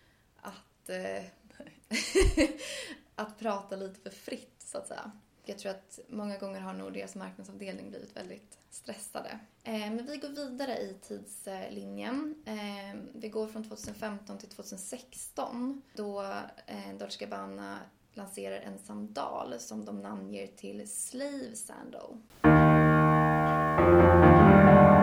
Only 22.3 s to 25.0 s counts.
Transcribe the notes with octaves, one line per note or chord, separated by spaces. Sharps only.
D#2 D#3
F2 F3
F2 F3
D#2 D#3
G#3
G2 G3
D3 D4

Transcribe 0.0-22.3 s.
att, eh, att prata lite för fritt, så att säga. Jag tror att många gånger har nog deras marknadsavdelning blivit väldigt stressade. Eh, men vi går vidare i tidslinjen. Eh, vi går från 2015 till 2016 då eh, Dolce Gabbana lanserar en sandal som de namnger till Slave Sandal.